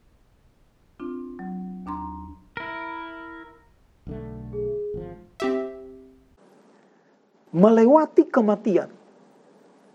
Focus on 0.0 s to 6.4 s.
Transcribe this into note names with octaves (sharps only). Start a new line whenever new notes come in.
C4 D4 F4
F#3
D#2 D4 A#5 C6
E4 A#4
B1 D3 A3
G#4
G#1 F3
C4 G4 E5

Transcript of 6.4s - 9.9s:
Melewati kematian.